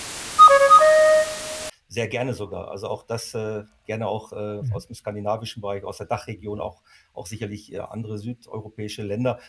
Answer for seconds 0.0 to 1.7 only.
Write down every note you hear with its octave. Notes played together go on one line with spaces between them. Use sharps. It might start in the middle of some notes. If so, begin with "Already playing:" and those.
D#6
C#5
C#5
D#6
D#5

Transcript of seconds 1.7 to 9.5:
sehr gerne sogar. Also auch das äh, gerne auch äh, mhm. aus dem skandinavischen Bereich, aus der Dachregion, auch, auch sicherlich äh, andere südeuropäische Länder.